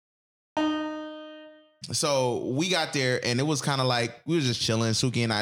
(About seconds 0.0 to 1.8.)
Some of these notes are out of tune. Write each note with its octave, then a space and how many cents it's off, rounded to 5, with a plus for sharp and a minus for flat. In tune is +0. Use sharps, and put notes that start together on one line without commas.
D#4 -20